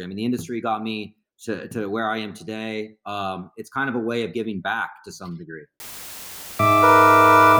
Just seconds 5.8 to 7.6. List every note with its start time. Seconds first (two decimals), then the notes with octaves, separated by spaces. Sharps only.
6.59 G#2 E5 D6
6.82 A#4 B4